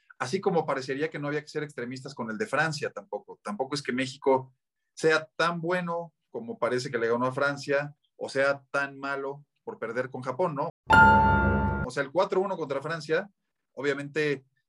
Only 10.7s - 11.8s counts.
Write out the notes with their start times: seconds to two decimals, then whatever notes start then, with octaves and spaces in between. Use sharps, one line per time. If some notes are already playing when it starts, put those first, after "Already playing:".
10.90 G1 C#2 F#2 A5 F6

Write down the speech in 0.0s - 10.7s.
Así como parecería que no había que ser extremistas con el de Francia tampoco. Tampoco es que México sea tan bueno como parece que le ganó a Francia, o sea, tan malo por perder con Japón, ¿no?